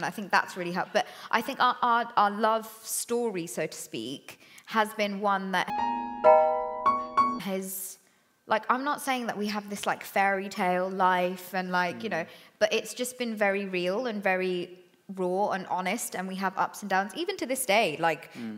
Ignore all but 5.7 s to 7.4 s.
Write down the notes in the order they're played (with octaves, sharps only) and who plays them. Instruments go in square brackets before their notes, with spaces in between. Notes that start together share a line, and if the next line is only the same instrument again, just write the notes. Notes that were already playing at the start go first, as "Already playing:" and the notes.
Already playing: [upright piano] G#5
A#5
[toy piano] B4 D#5 G5 A#5 [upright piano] B5
[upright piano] C#6
C#6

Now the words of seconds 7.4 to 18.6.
has like i'm not saying that we have this like fairy tale life and like mm. you know but it's just been very real and very raw and honest and we have ups and downs even to this day like mm.